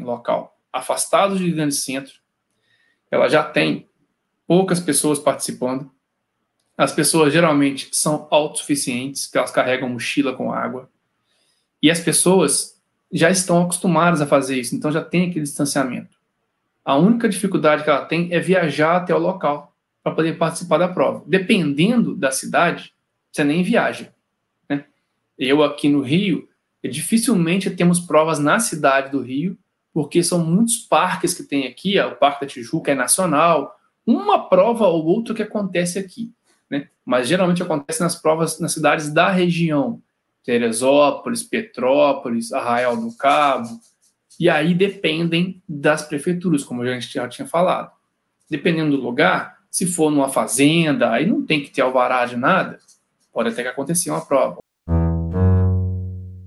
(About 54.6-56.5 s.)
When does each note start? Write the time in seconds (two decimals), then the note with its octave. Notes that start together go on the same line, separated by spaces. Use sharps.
54.89 E2
55.33 F#2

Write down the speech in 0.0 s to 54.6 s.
local afastado de grande centro, ela já tem poucas pessoas participando, as pessoas geralmente são autossuficientes, que elas carregam mochila com água, e as pessoas já estão acostumadas a fazer isso, então já tem aquele distanciamento. A única dificuldade que ela tem é viajar até o local para poder participar da prova. Dependendo da cidade, você nem viaja. Né? Eu aqui no Rio, dificilmente temos provas na cidade do Rio, porque são muitos parques que tem aqui, o Parque da Tijuca é nacional, uma prova ou outra que acontece aqui, né? Mas geralmente acontece nas provas nas cidades da região, Teresópolis, Petrópolis, Arraial do Cabo, e aí dependem das prefeituras, como a gente já tinha falado. Dependendo do lugar, se for numa fazenda, aí não tem que ter alvará de nada, pode até que acontecer uma prova,